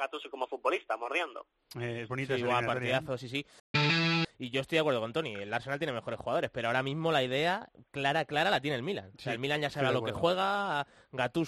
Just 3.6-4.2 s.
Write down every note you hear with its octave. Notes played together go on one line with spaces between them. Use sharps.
D3
E3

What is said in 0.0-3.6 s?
Gattuso como futbolista, mordiendo. Eh, bonito sí, partidazo, sí, sí.